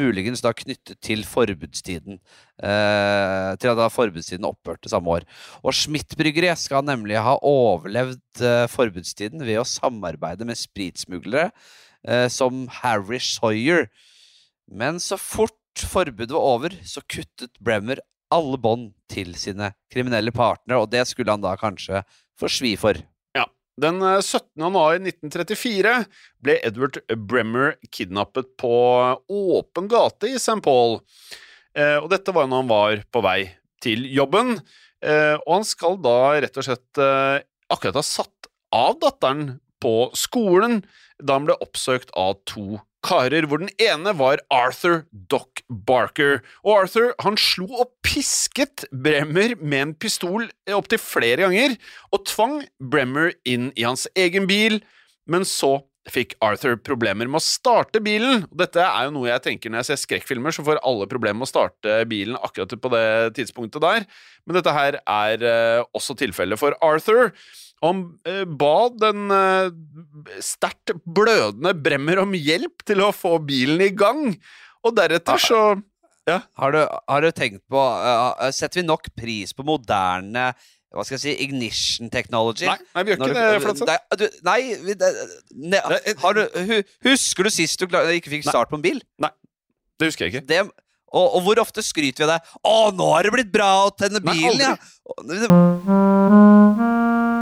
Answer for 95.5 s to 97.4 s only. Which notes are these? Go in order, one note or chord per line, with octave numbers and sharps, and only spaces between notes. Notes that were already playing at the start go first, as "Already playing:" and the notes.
Already playing: F3
G3
G#3
A#3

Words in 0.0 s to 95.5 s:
muligens da knyttet til forbudstiden. Eh, til da forbudstiden opphørte samme år. Og Schmidt-bryggeriet skal nemlig ha overlevd eh, forbudstiden ved å samarbeide med spritsmuglere eh, som Harry Sawyer. Men så fort forbudet var over, så kuttet Bremer alle bånd til sine kriminelle partnere, og det skulle han da kanskje få svi for. Ja. Den eh, 17. januar 1934 ble Edward Bremmer kidnappet på åpen gate i St. Paul. Eh, og dette var når han var på vei til jobben. Eh, og han skal da rett og slett eh, akkurat ha satt av datteren på skolen da han ble oppsøkt av to karer, hvor den ene var Arthur Doc Barker. Og Arthur han slo og pisket Bremmer med en pistol opptil flere ganger, og tvang Bremmer inn i hans egen bil, men så fikk Arthur problemer med å starte bilen. Dette er jo noe jeg tenker når jeg ser skrekkfilmer, så får alle problemer med å starte bilen akkurat på det tidspunktet der. Men dette her er eh, også tilfellet for Arthur. Han eh, ba den eh, sterkt blødende Bremmer om hjelp til å få bilen i gang, og deretter så Har du, har du tenkt på eh, Setter vi nok pris på moderne hva skal jeg si, ignition technology? Nei, nei vi gjør ikke det, Flatseth. Nei, du, nei det, ne, du, Husker du sist du ikke fikk start på en bil? Nei, Det husker jeg ikke. Det, og, og hvor ofte skryter vi av det? 'Å, nå har det blitt bra å tenne Nei, bilen!' ja. Og-